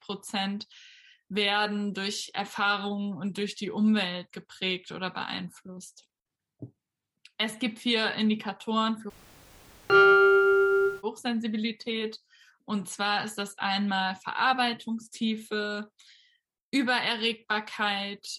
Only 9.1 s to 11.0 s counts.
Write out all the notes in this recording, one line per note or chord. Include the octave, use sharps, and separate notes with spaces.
G4 F6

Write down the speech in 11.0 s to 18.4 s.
Hochsensibilität. Und zwar ist das einmal Verarbeitungstiefe, Übererregbarkeit,